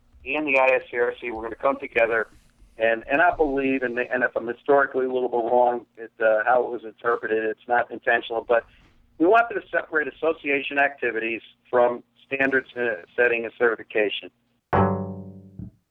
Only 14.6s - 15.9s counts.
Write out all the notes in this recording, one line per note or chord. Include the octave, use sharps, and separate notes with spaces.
G2 D3 F#3